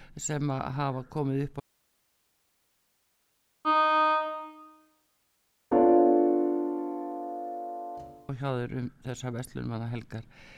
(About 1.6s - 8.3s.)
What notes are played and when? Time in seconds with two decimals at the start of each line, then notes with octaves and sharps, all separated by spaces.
3.66 D#4
5.71 B3 D4 F4 A4 C#5 D5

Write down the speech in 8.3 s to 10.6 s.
á hjá þér um þessa vestlunmanna helgar.